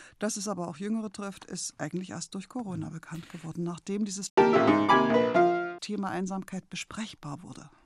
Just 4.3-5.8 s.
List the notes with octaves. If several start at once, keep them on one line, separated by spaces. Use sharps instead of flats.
D#2 G4 A#4 A5
A1 A#2 G4 E5
G#2
D#2 C3 G#5 B5 D6
A#1 B4
F3 F4 F5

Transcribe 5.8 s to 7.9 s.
Thema Einsamkeit besprechbar wurde.